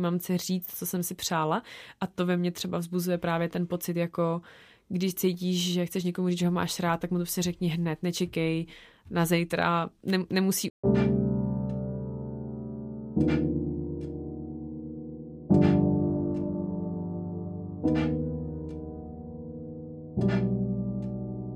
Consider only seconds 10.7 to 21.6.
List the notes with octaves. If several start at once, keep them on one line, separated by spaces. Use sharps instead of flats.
D2 C3 G3
D#2 D3 F3 B3 D#4
G1 F2 D3 G3
D#2 D#3 B3 D#4 B4
B1 B2 G3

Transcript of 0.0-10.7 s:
mamce říct, co jsem si přála a to ve mně třeba vzbuzuje právě ten pocit jako když cítíš, že chceš někomu říct, že ho máš rád, tak mu to prostě řekni hned, nečekej na zítra, ne, nemusí